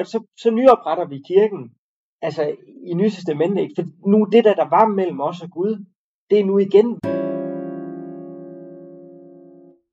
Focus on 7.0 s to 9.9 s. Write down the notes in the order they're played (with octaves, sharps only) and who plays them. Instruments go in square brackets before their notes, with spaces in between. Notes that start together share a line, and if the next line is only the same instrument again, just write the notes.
[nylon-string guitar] E3 F3 G3 C#4 E4